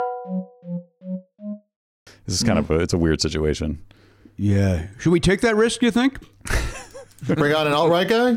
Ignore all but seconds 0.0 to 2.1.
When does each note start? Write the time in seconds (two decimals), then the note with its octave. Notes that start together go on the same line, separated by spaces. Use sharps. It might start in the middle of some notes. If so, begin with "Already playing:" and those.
Already playing: B4 F#5 B5 F6
0.27 F#3
0.65 F3
1.03 F#3
1.40 G#3